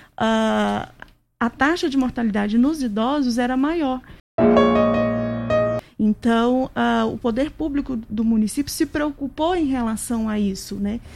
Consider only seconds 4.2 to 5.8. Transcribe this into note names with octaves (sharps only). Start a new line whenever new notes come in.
A#1 A#2 G#3 E5
C#5
D#5
D#5
D#5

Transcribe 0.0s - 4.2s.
Uh, a taxa de mortalidade nos idosos era maior.